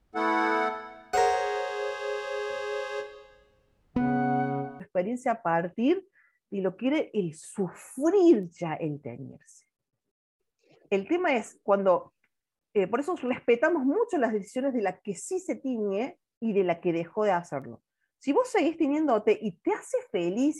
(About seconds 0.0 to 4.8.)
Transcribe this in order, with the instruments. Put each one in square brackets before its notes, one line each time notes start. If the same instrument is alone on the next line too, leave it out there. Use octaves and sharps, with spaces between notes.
[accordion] A3 B3 E4 A4 F#5
[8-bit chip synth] G#4 C5 C#5 [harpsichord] A#4 F#5
[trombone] C#3 [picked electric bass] B3 [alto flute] F#5